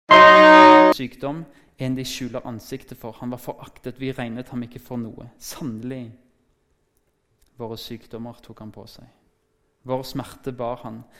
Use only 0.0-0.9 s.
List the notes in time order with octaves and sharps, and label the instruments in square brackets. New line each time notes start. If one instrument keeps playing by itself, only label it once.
[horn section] F#3 D#4 [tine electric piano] C6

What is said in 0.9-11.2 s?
sykdom, en de skjuler ansiktet for. Han var foraktet, vi regnet ham ikke for noe. Sannelig, våre sykdommer tok han på seg. Vår smerte bar han.